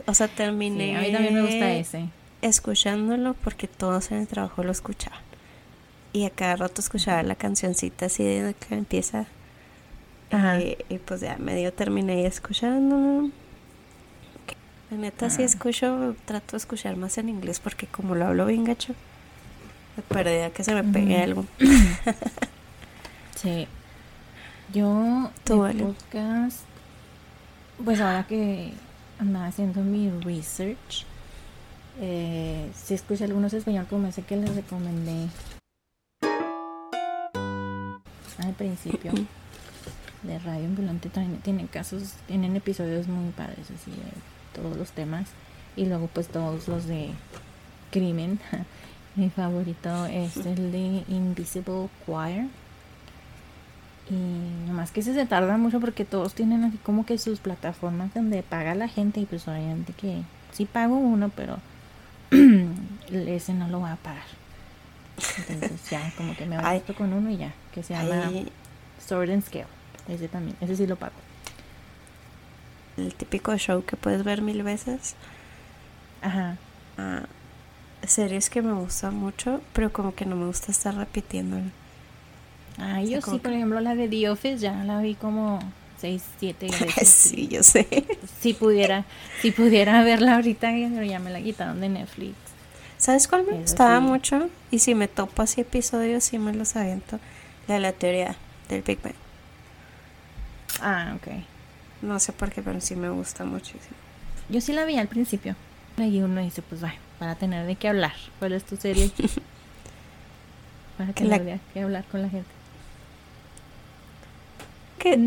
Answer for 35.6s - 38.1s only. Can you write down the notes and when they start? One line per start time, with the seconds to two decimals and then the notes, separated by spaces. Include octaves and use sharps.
36.23 D#4 G#4 A#4 C#5 D5 G#5
36.40 E4
36.92 F4 F5 F#5
37.35 G2 B4